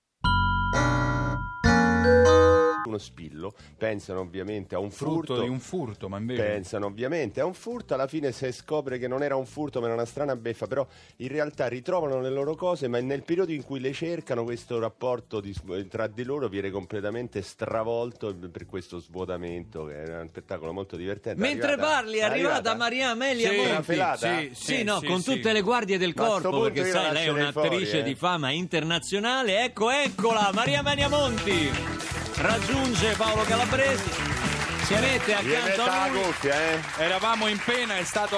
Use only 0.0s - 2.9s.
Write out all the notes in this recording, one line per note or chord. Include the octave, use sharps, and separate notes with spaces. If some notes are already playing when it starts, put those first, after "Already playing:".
F#1 B5 F6 G7
B1 C#4 D4
F2 A#3 C#4 G#5 F#6 A6
B4 G6
D#4 C6 D#6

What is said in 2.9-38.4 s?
uno spillo. Pensano ovviamente a un frutto furto. di un furto, ma invece Pensano ovviamente a un furto, alla fine si scopre che non era un furto ma era una strana beffa, però in realtà ritrovano le loro cose, ma nel periodo in cui le cercano questo rapporto di- tra di loro viene completamente stravolto per questo svuotamento, che era un spettacolo molto divertente. Mentre Arrivata- parli è arrivata, Maria Amelia Sì, Monti. felata? sì, Sì, no, sì, con sì. tutte le guardie del Ma corpo, perché sai, lei è un'attrice eh. di fama internazionale. Ecco, eccola, Maria Amelia Monti. Raggiunge Paolo Calabresi, si mette accanto a lui. cuffia, eh? Eravamo in pena, è stato